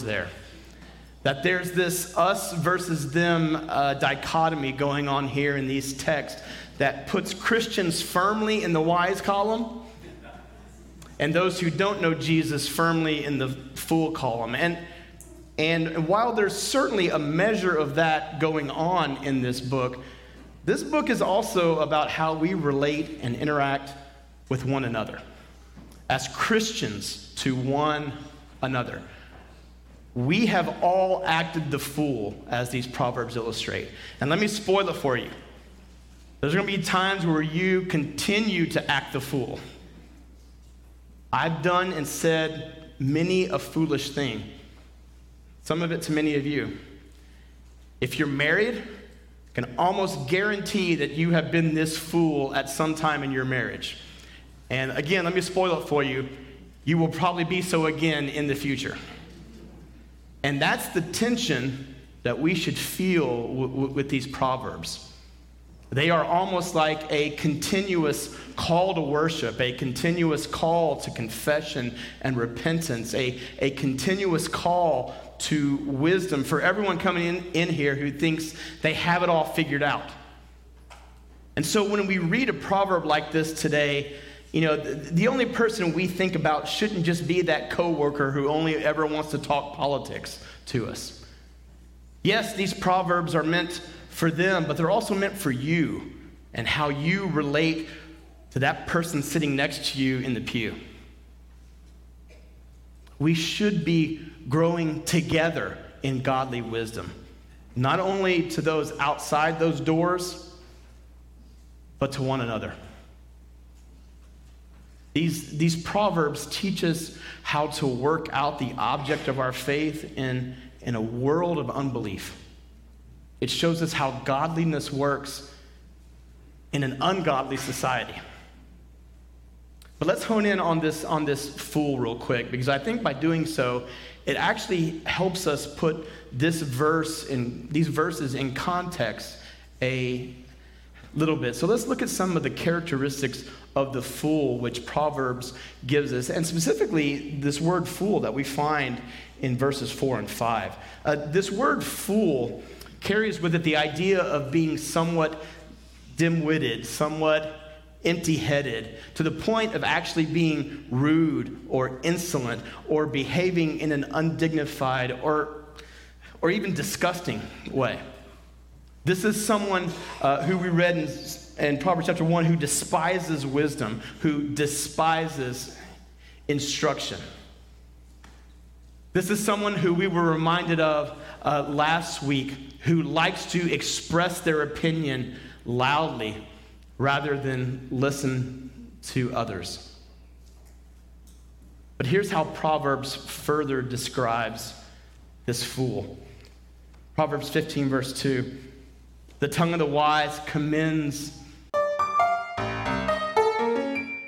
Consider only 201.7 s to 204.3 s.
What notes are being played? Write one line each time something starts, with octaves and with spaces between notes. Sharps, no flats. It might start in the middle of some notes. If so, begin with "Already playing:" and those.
D5
D6
F5
A1
C2
D#5
A4
A#3
C#4
D7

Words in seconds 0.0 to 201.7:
there. That there's this us versus them uh, dichotomy going on here in these texts that puts Christians firmly in the wise column and those who don't know Jesus firmly in the fool column. And, and while there's certainly a measure of that going on in this book, this book is also about how we relate and interact with one another as Christians to one another. We have all acted the fool, as these proverbs illustrate. And let me spoil it for you. There's going to be times where you continue to act the fool. I've done and said many a foolish thing, some of it to many of you. If you're married, can almost guarantee that you have been this fool at some time in your marriage. And again, let me spoil it for you. You will probably be so again in the future. And that's the tension that we should feel w- w- with these proverbs. They are almost like a continuous call to worship, a continuous call to confession and repentance, a, a continuous call to wisdom for everyone coming in, in here who thinks they have it all figured out. And so when we read a proverb like this today, you know, the, the only person we think about shouldn't just be that coworker who only ever wants to talk politics to us. Yes, these proverbs are meant for them, but they're also meant for you and how you relate to that person sitting next to you in the pew. We should be growing together in godly wisdom, not only to those outside those doors, but to one another. These, these proverbs teach us how to work out the object of our faith in, in a world of unbelief. It shows us how godliness works in an ungodly society. But let's hone in on this, on this fool real quick, because I think by doing so, it actually helps us put this verse in these verses in context a little bit. So let's look at some of the characteristics of the fool which Proverbs gives us, and specifically this word fool that we find in verses 4 and 5. Uh, this word fool carries with it the idea of being somewhat dim witted, somewhat empty headed, to the point of actually being rude or insolent or behaving in an undignified or, or even disgusting way. This is someone uh, who we read in, in Proverbs chapter 1 who despises wisdom, who despises instruction. This is someone who we were reminded of uh, last week who likes to express their opinion loudly rather than listen to others. But here's how Proverbs further describes this fool Proverbs 15, verse 2 The tongue of the wise commends